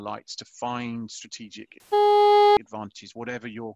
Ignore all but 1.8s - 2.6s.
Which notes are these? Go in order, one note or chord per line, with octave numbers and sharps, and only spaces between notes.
G#4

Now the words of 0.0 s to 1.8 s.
lights, to find strategic